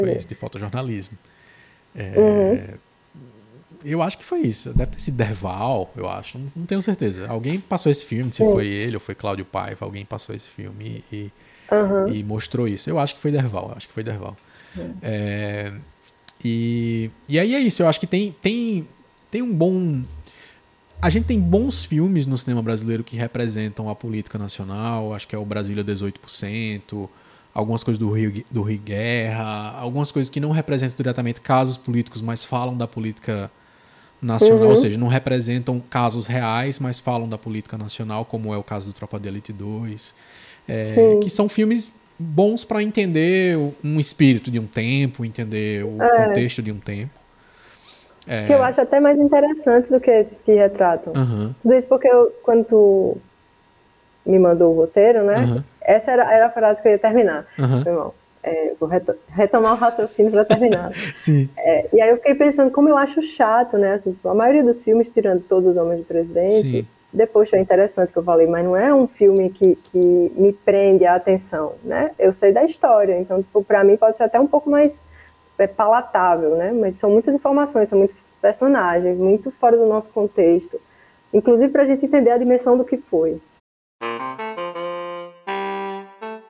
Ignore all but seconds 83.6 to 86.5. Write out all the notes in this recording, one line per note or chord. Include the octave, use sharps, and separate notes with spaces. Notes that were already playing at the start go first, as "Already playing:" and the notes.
A#2
C3
A3
F3
F3
G3
A3